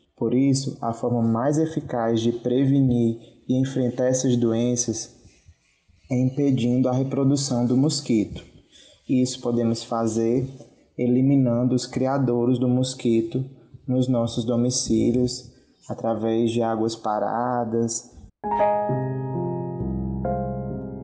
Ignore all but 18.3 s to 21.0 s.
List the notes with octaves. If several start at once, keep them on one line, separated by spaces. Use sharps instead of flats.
G#3 G#5
A#5
D#5 G#5
C3
F3
C2
G#3 C5 F5
C3